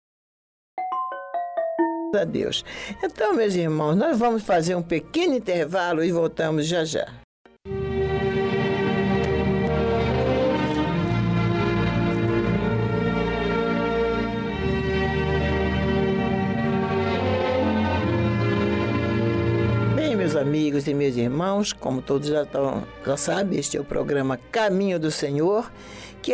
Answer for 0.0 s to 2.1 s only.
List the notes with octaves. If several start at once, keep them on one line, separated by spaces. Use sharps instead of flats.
F#5
C6
C#5
F5
E5
E4